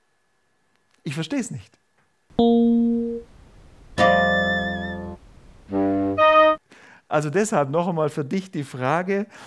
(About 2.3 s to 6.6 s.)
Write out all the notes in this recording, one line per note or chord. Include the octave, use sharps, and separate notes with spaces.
A#3
F2 G3 C5 D5 D#5 F5 A6
G2
D#4 D#5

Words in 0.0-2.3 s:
Ich verstehe es nicht.